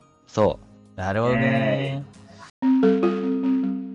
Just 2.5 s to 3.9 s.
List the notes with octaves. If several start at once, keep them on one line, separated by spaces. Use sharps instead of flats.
C4
G3 A4
G3 F4
C4
C4
G3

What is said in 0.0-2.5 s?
そなるほどね。